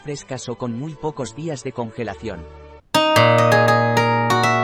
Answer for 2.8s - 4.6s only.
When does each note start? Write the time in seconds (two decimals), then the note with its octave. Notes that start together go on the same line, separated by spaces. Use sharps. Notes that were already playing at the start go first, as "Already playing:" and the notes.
2.94 D#4
3.16 A#2
3.38 D#5
3.52 G#4
3.68 G#4
3.97 A#4
4.30 F#4
4.43 E5